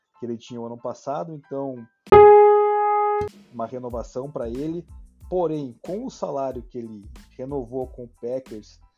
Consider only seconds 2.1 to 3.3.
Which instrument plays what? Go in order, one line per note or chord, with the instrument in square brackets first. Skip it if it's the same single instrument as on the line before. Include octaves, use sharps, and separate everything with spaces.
[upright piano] G#4